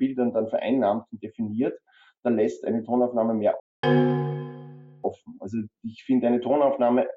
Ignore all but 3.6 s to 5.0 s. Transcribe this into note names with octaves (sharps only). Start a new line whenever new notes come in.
D3 B3 F#4 A#4 C5 F#5